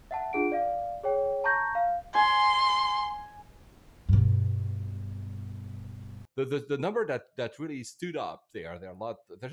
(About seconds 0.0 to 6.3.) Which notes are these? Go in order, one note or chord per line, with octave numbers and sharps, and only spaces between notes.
E5 F#5 A5
D4 F4 G#4 F#5 D7
D5 F5
G#4 C#5 G5
A5 A#5 C#6 G6 A#6
F5
G#5 C6
G2 B2